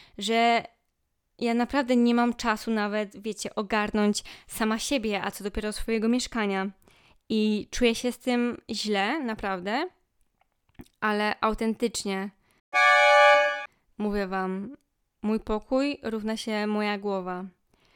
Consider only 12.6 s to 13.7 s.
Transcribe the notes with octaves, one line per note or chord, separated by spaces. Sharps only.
D5 F#5 G#5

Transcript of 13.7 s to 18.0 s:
mówię Wam, mój pokój równa się moja głowa.